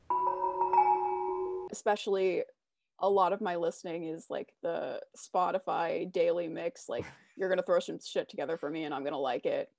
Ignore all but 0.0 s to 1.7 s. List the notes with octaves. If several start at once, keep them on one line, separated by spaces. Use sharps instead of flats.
F#4 B5
C#5 A#5
F#4 A#5
F#4 A#5
A#5
F#4 G#5
F#4
F#4
F#4
A#4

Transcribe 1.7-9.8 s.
especially a lot of my listening is like the Spotify daily mix. Like you're gonna throw some shit together for me and I'm gonna like it.